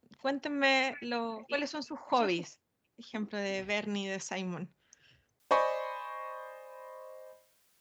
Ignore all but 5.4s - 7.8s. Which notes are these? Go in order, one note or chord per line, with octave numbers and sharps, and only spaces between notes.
C5 D5 D#5 G#5 B5 C#6